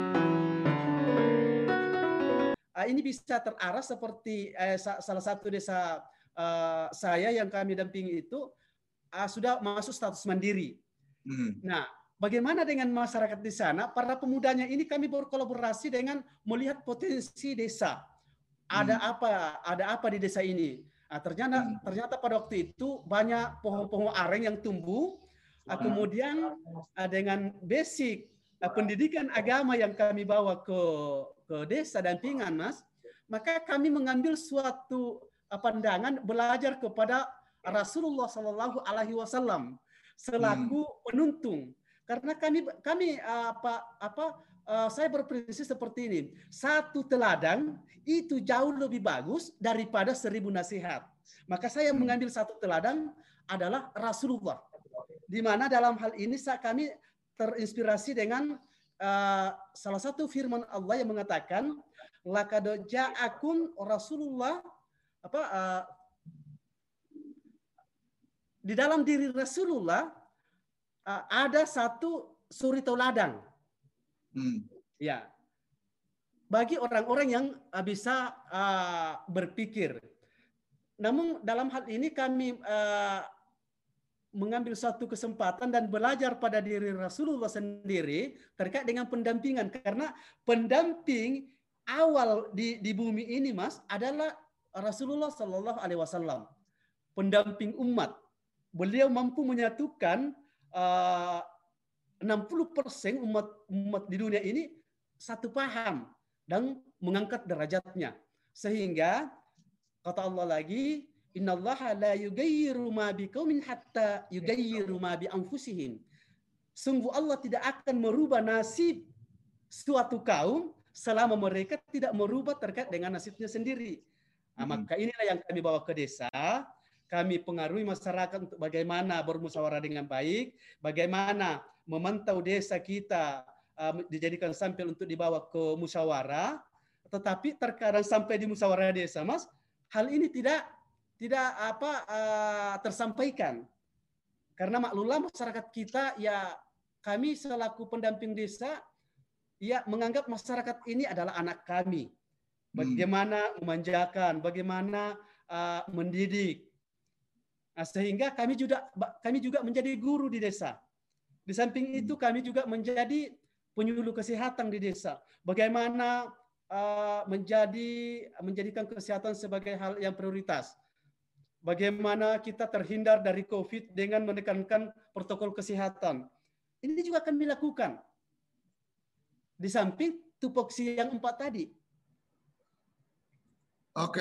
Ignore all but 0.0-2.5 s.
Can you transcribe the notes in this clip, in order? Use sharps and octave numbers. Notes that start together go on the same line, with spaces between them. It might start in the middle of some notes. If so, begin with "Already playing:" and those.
Already playing: F#3 C#4
E3
D3
D4
C#4
B3
A#3
F#4
F#4
E4
C#4
B3
C#4